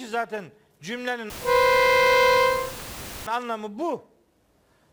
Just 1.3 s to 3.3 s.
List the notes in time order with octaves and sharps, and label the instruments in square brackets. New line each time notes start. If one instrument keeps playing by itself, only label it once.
[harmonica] B4 C5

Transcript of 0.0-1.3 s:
ki zaten cümlenin